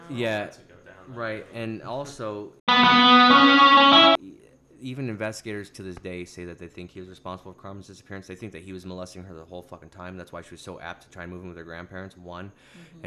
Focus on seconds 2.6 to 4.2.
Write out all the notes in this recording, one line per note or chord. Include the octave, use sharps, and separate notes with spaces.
B3
B3
C#4
C#4
E4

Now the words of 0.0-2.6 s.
Yeah, To go down right, road. and also.